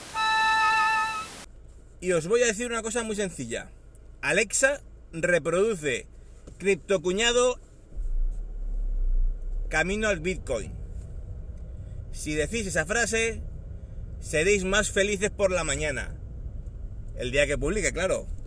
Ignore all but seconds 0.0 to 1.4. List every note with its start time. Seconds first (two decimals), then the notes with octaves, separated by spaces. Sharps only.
0.17 A5 E6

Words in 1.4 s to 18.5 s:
Y os voy a decir una cosa muy sencilla. Alexa reproduce criptocuñado camino al Bitcoin. Si decís esa frase, seréis más felices por la mañana. El día que publique, claro.